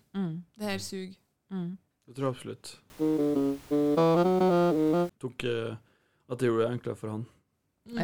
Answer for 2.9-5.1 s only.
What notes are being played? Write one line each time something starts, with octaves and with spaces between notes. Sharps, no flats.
D#3
D3
C#3
D3
E3
F3
F#3
F#3
F3
D3
D#3
F3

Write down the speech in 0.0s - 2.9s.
Mm. Det her suger. Mm. Jeg tror absolutt.